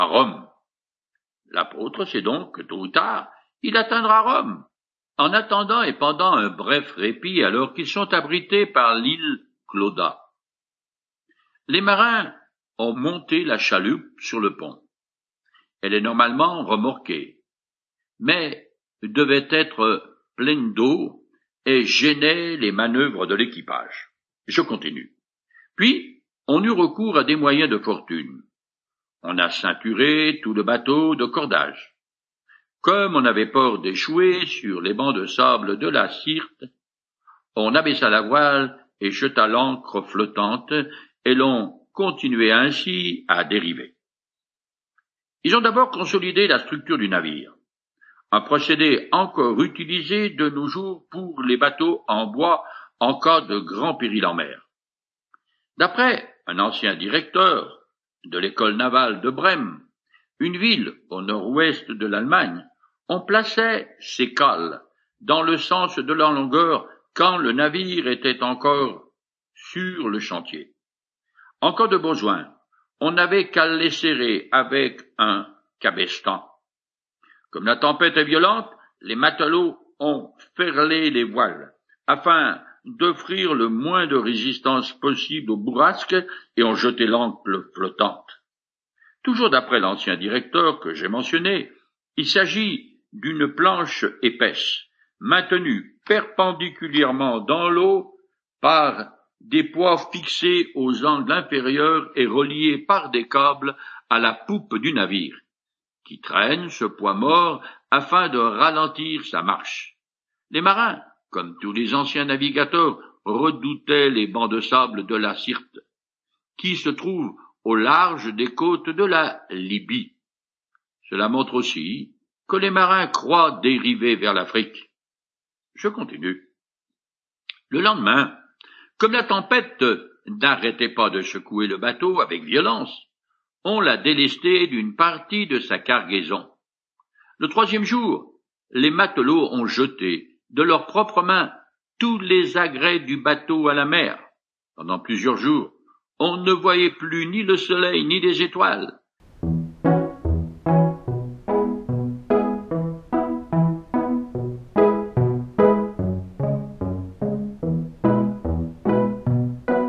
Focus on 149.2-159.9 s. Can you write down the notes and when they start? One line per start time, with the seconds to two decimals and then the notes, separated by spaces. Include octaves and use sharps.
149.43 E2
149.85 E3 C#4 F#4
150.25 E2
150.66 E3 C#4 F#4
151.08 B2
151.48 G#3 B3 E4 G#4
151.89 B2
152.30 G#3 B3 E4 G#4
152.71 E3
153.13 B3 E4
153.53 E3
153.94 B3 E4
154.35 B2
154.76 G#3 E4 G#4 B4
155.17 B2
155.58 G#3 E4 G#4 B4
155.99 F#2
156.40 C#3 G#3
156.81 F#2
157.21 C#3 G#3
157.63 E2
158.04 B2 G#3 E4 B4
158.45 E2
158.85 B2 G#3 E4 B4
159.27 B2
159.68 F#3 B3 E4 B4